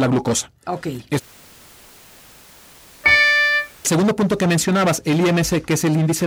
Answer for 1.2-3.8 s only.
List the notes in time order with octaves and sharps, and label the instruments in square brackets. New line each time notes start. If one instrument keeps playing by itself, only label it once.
[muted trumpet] D5 [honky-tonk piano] C#7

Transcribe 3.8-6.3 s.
segundo punto que mencionabas, el IMC, que es el índice